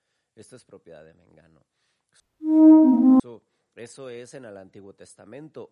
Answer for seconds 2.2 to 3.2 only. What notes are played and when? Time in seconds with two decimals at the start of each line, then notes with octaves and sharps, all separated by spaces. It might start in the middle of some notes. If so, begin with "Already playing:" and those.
2.42 D#4
2.83 C4
2.91 A#3
2.99 C4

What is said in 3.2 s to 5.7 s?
eso es en el Antiguo Testamento.